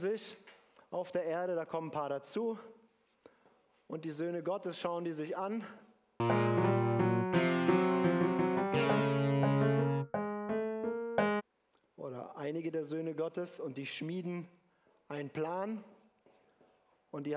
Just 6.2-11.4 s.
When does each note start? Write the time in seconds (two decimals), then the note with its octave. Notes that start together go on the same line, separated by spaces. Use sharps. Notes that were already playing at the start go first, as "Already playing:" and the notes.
Already playing: A#2
6.30 G#3
6.57 F#3
6.64 G3
6.99 F#3
7.33 C3 F3
7.68 F#3
8.04 F3
8.21 F#3
8.39 F#3
8.57 G3
8.73 C#3 A#3
8.82 A3
8.89 G#3
8.96 A3
9.43 G#3
9.61 A3
9.78 A#3
10.14 G#3
10.49 A3
10.84 A#3
11.18 G#3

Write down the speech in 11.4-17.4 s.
oder einige der Söhne Gottes, und die schmieden einen Plan. Und die